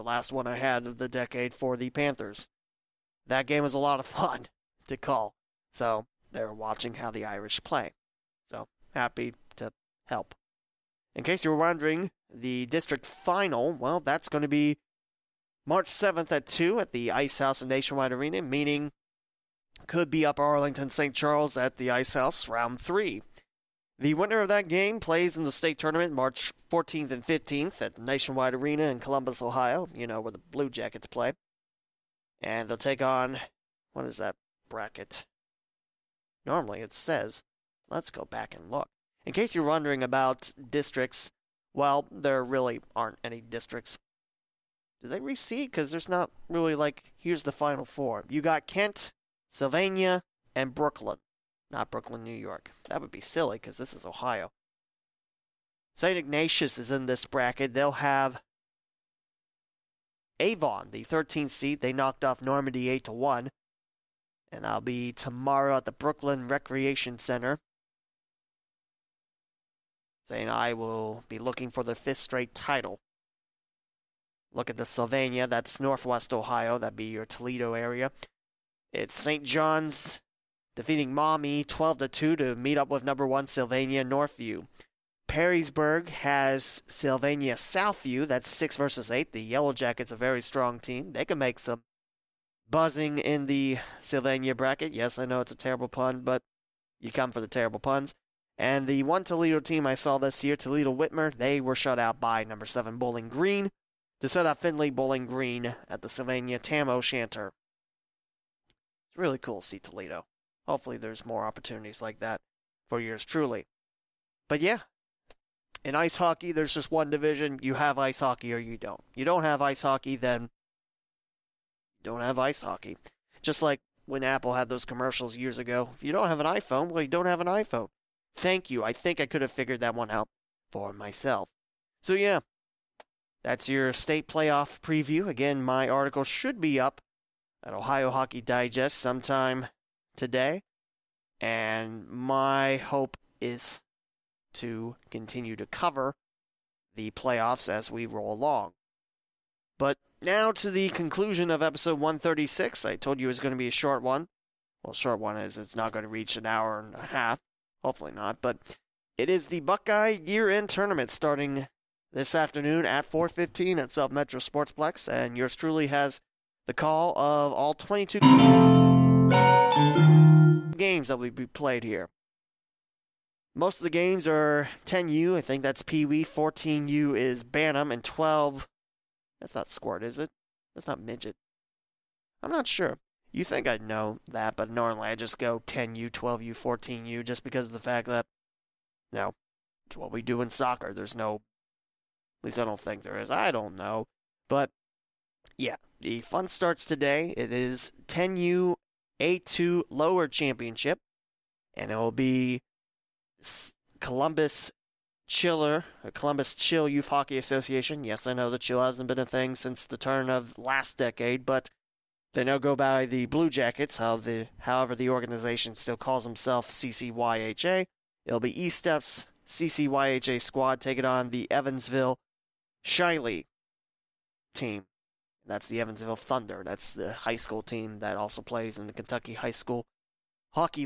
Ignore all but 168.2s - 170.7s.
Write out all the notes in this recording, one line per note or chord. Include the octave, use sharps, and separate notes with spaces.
C#3 E3 G3 C4 A#5 B5
F2 C3 A3 A4 F5
B4 C#5 F#5 G#5 A#5
D3 A5
D#3 F4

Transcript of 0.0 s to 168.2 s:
last one I had of the decade for the Panthers. That game was a lot of fun to call. So they're watching how the Irish play. So happy to help. In case you were wondering, the district final, well, that's going to be March 7th at 2 at the Ice House and Nationwide Arena, meaning could be Upper Arlington St. Charles at the Ice House round 3. The winner of that game plays in the state tournament March 14th and 15th at the Nationwide Arena in Columbus, Ohio, you know, where the Blue Jackets play. And they'll take on, what is that bracket? Normally it says, let's go back and look. In case you're wondering about districts, well, there really aren't any districts. Do they reseed? Because there's not really like, here's the final four. You got Kent, Sylvania, and Brooklyn. Not Brooklyn, New York. That would be silly because this is Ohio. St. Ignatius is in this bracket. They'll have Avon, the 13th seed. They knocked off Normandy 8 to 1 and I'll be tomorrow at the Brooklyn Recreation Center. Saying I will be looking for the fifth straight title. Look at the Sylvania, that's northwest Ohio, that'd be your Toledo area. It's St. John's defeating Maumee 12 to 2 to meet up with number 1 Sylvania Northview. Perrysburg has Sylvania Southview, that's 6 versus 8. The Yellow Jackets are a very strong team. They can make some buzzing in the Sylvania bracket. Yes, I know it's a terrible pun, but you come for the terrible puns. And the one Toledo team I saw this year, Toledo Whitmer, they were shut out by number seven Bowling Green to set up Findlay Bowling Green at the Sylvania Tam O'Shanter. It's really cool to see Toledo. Hopefully, there's more opportunities like that for yours truly. But yeah, in ice hockey, there's just one division. You have ice hockey or you don't. You don't have ice hockey, then don't have ice hockey. Just like when Apple had those commercials years ago. If you don't have an iPhone, well, you don't have an iPhone. Thank you. I think I could have figured that one out for myself. So, yeah, that's your state playoff preview. Again, my article should be up at Ohio Hockey Digest sometime today. And my hope is to continue to cover the playoffs as we roll along. But now to the conclusion of episode 136. I told you it was going to be a short one. Well, short one is it's not going to reach an hour and a half. Hopefully not. But it is the Buckeye year-end tournament starting this afternoon at 4:15 at South Metro Sportsplex, and yours truly has the call of all 22